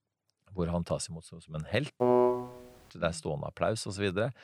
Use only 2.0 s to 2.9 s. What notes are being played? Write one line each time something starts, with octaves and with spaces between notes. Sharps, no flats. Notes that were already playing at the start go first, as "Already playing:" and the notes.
Already playing: B2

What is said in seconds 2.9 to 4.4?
Det er stående applaus osv.